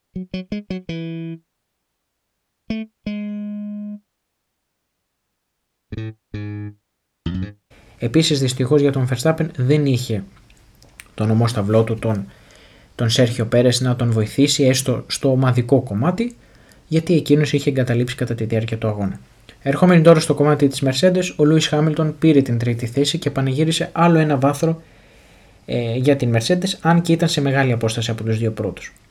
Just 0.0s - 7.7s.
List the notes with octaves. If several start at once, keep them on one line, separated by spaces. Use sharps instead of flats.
F#3
F#3
G#3
F#3
E3
A3
G#3
G#2
A2
G#2
E2
F#2
G#2